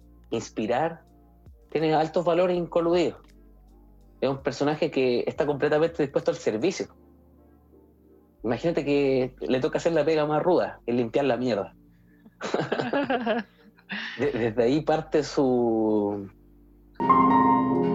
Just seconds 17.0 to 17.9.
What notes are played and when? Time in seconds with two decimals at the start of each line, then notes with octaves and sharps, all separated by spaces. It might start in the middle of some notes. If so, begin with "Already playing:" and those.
Already playing: C2 C3 F3 G#3 A#5
17.09 C6
17.30 A#5
17.71 F3 G#3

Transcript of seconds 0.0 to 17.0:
inspirar. Tiene altos valores incoluidos. Es un personaje que está completamente dispuesto al servicio. Imagínate que le toca hacer la pega más ruda, el limpiar la mierda. Desde ahí parte su,